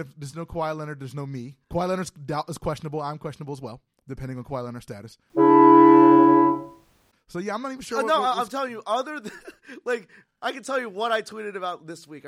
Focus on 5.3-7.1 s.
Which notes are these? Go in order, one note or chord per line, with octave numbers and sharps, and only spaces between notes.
C#3 D4 E4